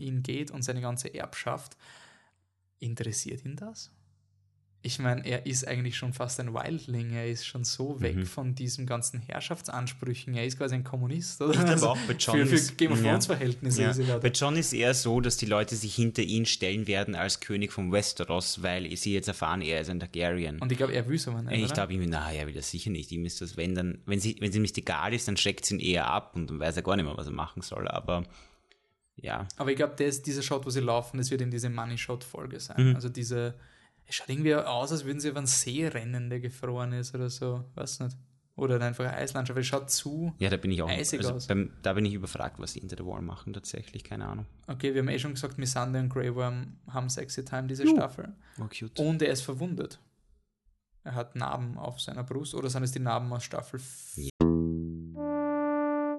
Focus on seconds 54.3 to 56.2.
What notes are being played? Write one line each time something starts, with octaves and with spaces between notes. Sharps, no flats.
E2
D4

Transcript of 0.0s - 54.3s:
ihn geht und seine ganze Erbschaft, interessiert ihn das? Ich meine, er ist eigentlich schon fast ein Wildling, er ist schon so weg Mhm. von diesen ganzen Herrschaftsansprüchen, er ist quasi ein Kommunist, oder? Ich glaube Also auch bei John für, für Game of ja. Thrones Verhältnisse Ja. er Bei. John ist eher so, dass die Leute sich hinter ihn stellen werden als König von Westeros, weil sie jetzt erfahren, er ist ein Targaryen. Und ich glaube, er will aber nicht, ich glaube irgendwie, na, er will das sicher nicht. Ihm ist das, wenn dann, wenn sie, wenn es ihm nicht egal ist, dann schreckt sie ihn eher ab und dann weiß er gar nicht mehr, was er machen soll. Aber ja, Aber ich glaube, dieser Shot, wo sie laufen, das wird in diese Money-Shot-Folge sein. Mhm. Also diese, es schaut irgendwie aus, als würden sie über einen See rennen, der gefroren ist oder so. Weiß nicht. Oder einfach eine Eislandschaft. Es schaut zu. ja, da bin ich auch. Eisig Also aus. beim, da bin ich überfragt, was sie hinter der Wall machen tatsächlich, keine Ahnung. Okay, wir haben eh schon gesagt, Missandei und Grey Worm haben Sexy Time diese Staffel. Oh, cute. Und er ist verwundet. Er hat Narben auf seiner Brust. Oder sind es die Narben aus Staffel 4?